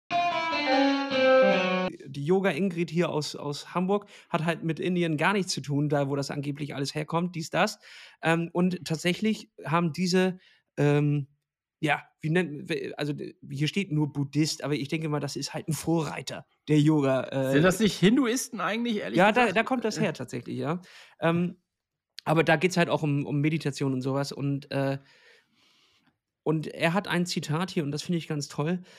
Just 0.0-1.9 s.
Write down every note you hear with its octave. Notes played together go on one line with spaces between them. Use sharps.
F4
E4
D4
C4
C#4
C4
G3
F#3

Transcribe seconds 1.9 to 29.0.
die Yoga Ingrid hier aus, aus Hamburg hat halt mit Indien gar nichts zu tun, da wo das angeblich alles herkommt, dies, das. Ähm, und tatsächlich haben diese ähm, ja, wie nennt, also hier steht nur Buddhist, aber ich denke mal, das ist halt ein Vorreiter der Yoga. Äh, Sind das nicht Hinduisten eigentlich, ehrlich ja, gesagt? Ja, da, da kommt das her tatsächlich, ja. Ähm, aber da geht's halt auch um, um Meditation und sowas und äh, und er hat ein Zitat hier, und das finde ich ganz toll.